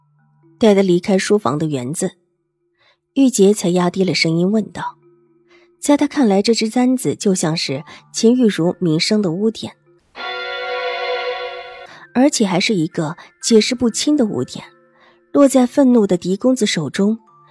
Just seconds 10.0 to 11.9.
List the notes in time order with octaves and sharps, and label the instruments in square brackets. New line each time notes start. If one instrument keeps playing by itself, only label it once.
[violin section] F#4 B4 C#5 F5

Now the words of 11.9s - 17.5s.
而且还是一个解释不清的污点，落在愤怒的狄公子手中，